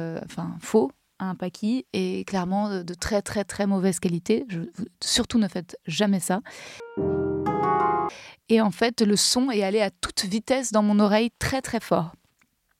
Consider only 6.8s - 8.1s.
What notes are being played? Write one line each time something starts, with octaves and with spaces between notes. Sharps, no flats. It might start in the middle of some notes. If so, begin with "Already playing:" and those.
Already playing: A#4
F2 C3 D#3 G3
C#3 E3 G3 G#4
F#4
F4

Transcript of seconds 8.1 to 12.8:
Et en fait, le son est allé à toute vitesse dans mon oreille très très fort.